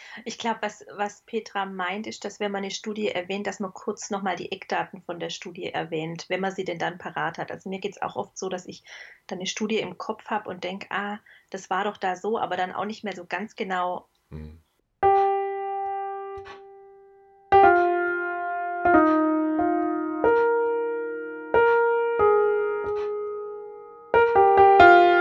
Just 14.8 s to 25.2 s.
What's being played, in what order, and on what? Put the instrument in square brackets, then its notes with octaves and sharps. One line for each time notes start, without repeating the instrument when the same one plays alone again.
[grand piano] G4
G4
F4
F4
D#4
F4
A#4
A#4
G#4
G#4
A#4
G4
G4
F4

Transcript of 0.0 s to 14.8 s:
Ich glaube, was, was Petra meint, ist, dass wenn man eine Studie erwähnt, dass man kurz nochmal die Eckdaten von der Studie erwähnt, wenn man sie denn dann parat hat. Also mir geht es auch oft so, dass ich dann eine Studie im Kopf habe und denke, ah, das war doch da so, aber dann auch nicht mehr so ganz genau mhm.